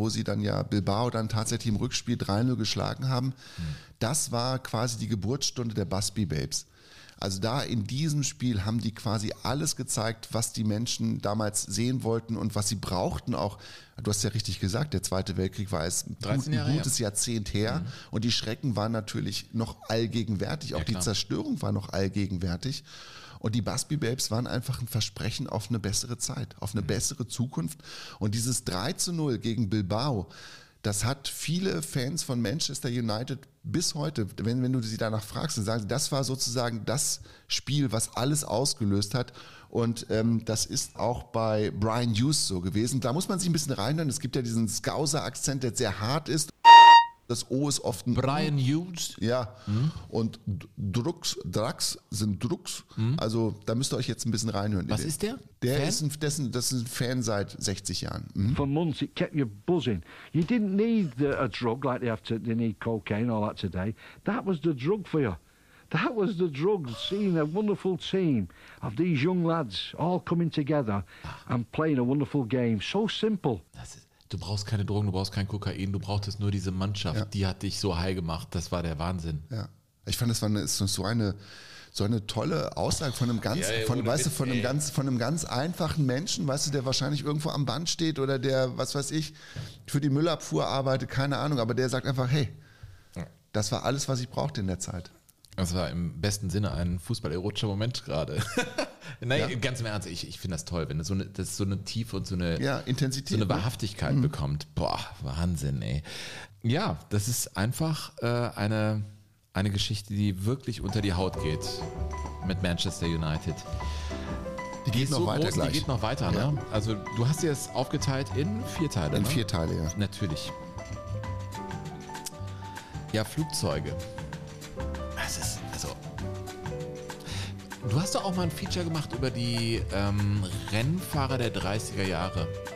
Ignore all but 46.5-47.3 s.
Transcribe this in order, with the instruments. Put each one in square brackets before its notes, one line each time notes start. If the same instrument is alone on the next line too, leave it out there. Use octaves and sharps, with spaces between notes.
[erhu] A#5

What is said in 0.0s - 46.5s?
wo sie dann ja Bilbao dann tatsächlich im Rückspiel 3-0 geschlagen haben, das war quasi die Geburtsstunde der Busby Babes. Also da in diesem Spiel haben die quasi alles gezeigt, was die Menschen damals sehen wollten und was sie brauchten auch. Du hast ja richtig gesagt, der Zweite Weltkrieg war es gut, 13 Jahre ein her. gutes Jahrzehnt her und die Schrecken waren natürlich noch allgegenwärtig, auch die klar. Zerstörung war noch allgegenwärtig. Und die Busby Babes waren einfach ein Versprechen auf eine bessere Zeit, auf eine bessere Zukunft. Und dieses 3 zu 0 gegen Bilbao, das hat viele Fans von Manchester United bis heute, wenn, wenn du sie danach fragst, dann sagen sie, das war sozusagen das Spiel, was alles ausgelöst hat. Und ähm, das ist auch bei Brian Hughes so gewesen. Da muss man sich ein bisschen reinhören. Es gibt ja diesen Scouser-Akzent, der sehr hart ist.